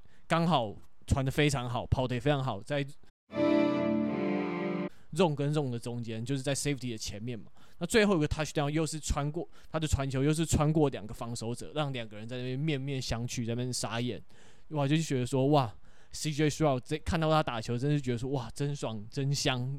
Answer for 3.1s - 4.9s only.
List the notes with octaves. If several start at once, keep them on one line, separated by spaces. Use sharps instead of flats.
F#2 C3 A3 D4 E4 D5
D3 F3 G3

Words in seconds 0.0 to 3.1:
刚好传得非常好，跑得也非常好，在